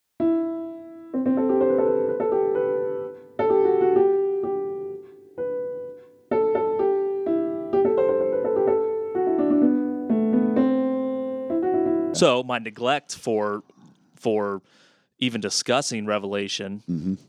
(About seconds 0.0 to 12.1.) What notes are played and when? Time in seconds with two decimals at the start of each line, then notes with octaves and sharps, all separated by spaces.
0.20 E4
1.14 C4
1.26 C4
1.37 A4
1.49 G4
1.61 C5
1.69 B4
1.78 A4
1.86 B4
2.08 B4
2.20 A4
2.32 G4
2.55 B4
3.39 A4
3.50 G4
3.64 F#4
3.81 F#4
3.96 G4
4.43 G4
5.38 B4
6.31 A4
6.55 A4
6.79 G4
7.26 E4
7.73 G4
7.85 A4
7.97 C5
8.09 C5
8.20 C5
8.32 B4
8.44 A4
8.56 G4
8.67 A4
9.15 F#4
9.27 E4
9.38 D4
9.50 D4
9.61 B3
10.10 A3
10.33 B3
10.56 C4
11.50 E4
11.62 F#4
11.74 E4
11.86 E4